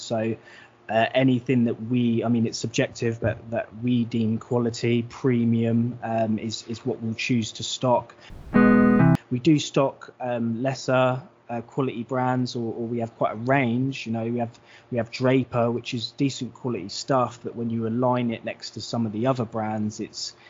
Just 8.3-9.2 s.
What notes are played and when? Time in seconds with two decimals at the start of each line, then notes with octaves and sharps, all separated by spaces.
8.53 B1 B2 G#3 B3
8.99 C3 E3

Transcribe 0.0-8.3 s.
So uh, anything that we, I mean, it's subjective, but that we deem quality, premium, um, is is what we'll choose to stock.